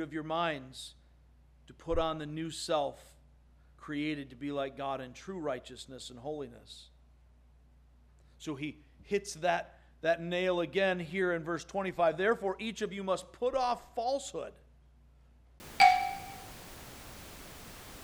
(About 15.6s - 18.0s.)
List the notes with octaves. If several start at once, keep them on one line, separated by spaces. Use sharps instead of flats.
F#5 G5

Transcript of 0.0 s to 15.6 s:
of your minds, to put on the new self, created to be like God in true righteousness and holiness. So he hits that, that nail again here in verse 25. Therefore, each of you must put off falsehood.